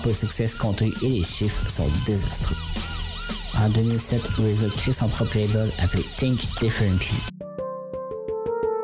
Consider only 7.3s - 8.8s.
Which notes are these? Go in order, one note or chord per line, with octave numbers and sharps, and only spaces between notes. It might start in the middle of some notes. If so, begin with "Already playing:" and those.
Already playing: D#3 F#3 A3
D5
C5
C5
A4
A4
A#4
A4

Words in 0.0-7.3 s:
pas le succès escompté et les chiffres sont désastreux. En 2007, RZA crée son propre label appelé Think Differently